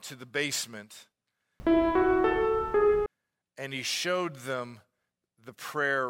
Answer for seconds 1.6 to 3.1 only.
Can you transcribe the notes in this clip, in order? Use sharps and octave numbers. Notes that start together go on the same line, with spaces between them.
E4
F#4
A4
G#4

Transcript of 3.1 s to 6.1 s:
and he showed them the prayer